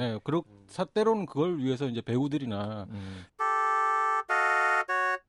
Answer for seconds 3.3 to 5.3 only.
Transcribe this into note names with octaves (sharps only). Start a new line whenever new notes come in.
G4 A4
F#4 A4 D#5 F5
F#4 C#5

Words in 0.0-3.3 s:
네, 그렇 사 때로는 그걸 위해서 이제 배우들이나 음.